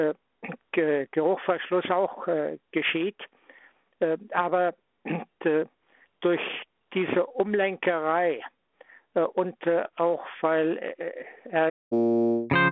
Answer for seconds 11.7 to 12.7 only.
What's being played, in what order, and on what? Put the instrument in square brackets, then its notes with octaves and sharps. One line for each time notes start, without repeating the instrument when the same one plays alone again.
[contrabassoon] A#2
[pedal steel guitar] C#3 F3 C5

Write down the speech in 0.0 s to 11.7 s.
Geruchverschluss auch geschieht. Aber äh, durch diese Umlenkerei äh, und auch weil er